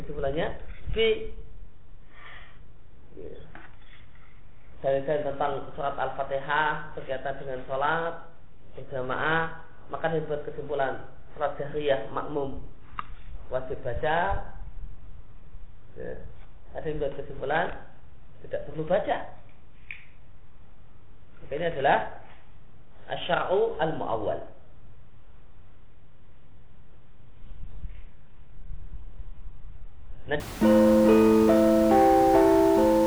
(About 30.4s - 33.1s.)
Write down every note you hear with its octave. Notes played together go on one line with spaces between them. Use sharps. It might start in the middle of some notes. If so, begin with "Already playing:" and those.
A3 E4 C5
A3 E4 A4
A3 E4 C5 E5
E4 G4 C5 G5
E4 G4 E5 A5
A3 E4 C5 A5